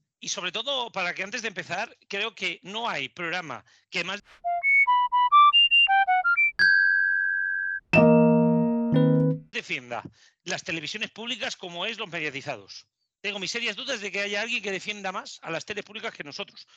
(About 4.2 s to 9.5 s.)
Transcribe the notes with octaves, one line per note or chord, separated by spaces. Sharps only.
F5
C#7
B5
B5
D6
F7
F7
G5
F#5
F6
D7
G6 G#6
E3 A#3 D#5 E7
D#3 C4 B4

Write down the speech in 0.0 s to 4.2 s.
Y sobre todo, para que antes de empezar, creo que no hay programa que más